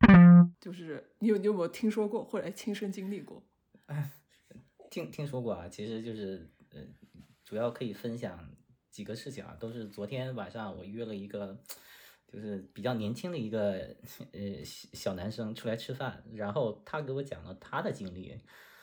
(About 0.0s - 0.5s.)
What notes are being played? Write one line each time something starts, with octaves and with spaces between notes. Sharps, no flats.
A#3
G3
F3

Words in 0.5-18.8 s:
就是你有你有没有听说过或者亲身经历过？听听说过啊，其实就是呃，主要可以分享几个事情啊，都是昨天晚上我约了一个，就是比较年轻的一个呃小男生出来吃饭，然后他给我讲了他的经历。